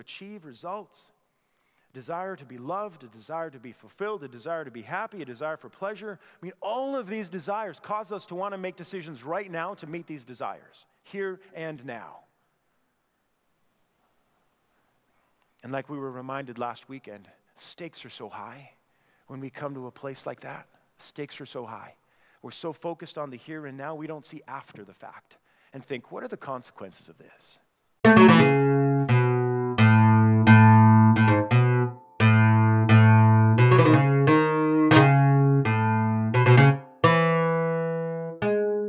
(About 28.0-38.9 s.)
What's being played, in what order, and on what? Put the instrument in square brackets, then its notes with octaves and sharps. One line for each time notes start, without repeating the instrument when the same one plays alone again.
[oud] A3
F#3
E3
C#3
B2
A2
A2
A2
G#2
B2
A2
A2
B2
F#3
E3
D#3
C#3
D#3
D#3
C#3
A2
B2
B2
C#3
E3
G#3